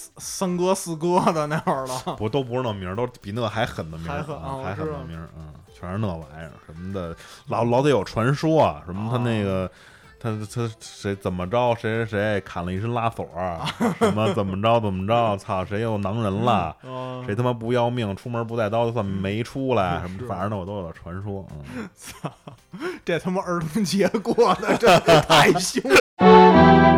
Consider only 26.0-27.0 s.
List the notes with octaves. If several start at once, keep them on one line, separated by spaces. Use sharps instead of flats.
F#3 F#4 A4
E2 E4 G4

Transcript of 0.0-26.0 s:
三哥四哥的那会儿了。不都不是那名儿，都比那还狠的名儿，还狠的名儿，嗯，全是那玩意儿什么的，老老得有传说啊，什么他那个。他他谁怎么着谁谁谁砍了一身拉锁儿，什么怎么着怎么着，操谁又囊人了，啊，谁他妈不要命，出门不带刀就算没出来，什么反正呢我都有点传说，嗯，这他妈儿童节过的，这太凶，